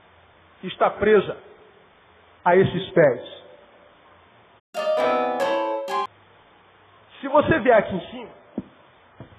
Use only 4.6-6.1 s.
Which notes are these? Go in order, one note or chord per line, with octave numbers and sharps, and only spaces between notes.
D5 D#5 F5
C3 E3 B3
E4 A4 C5 C#5
G4 G#5 C6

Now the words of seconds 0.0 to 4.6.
está presa a esses pés?